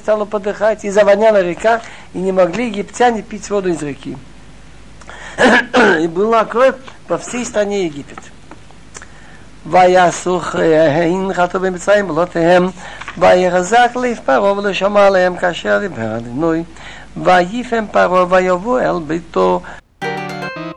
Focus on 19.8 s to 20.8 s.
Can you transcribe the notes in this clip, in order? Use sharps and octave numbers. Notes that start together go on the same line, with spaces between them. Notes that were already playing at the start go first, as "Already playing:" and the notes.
D3 F#3 G4 A#4
G4
F5
C5
E3 D#4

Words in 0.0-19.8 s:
стала подыхать, и завоняла река, и не могли египтяне пить воду из реки. и была кровь по всей стране Египет. ויעשו חיין חטאו במצרים בלותיהם ויחזק לב פרעה ולא שמע עליהם כאשר דיבר אדינוי ויפם פרעה ויבוא אל ביתו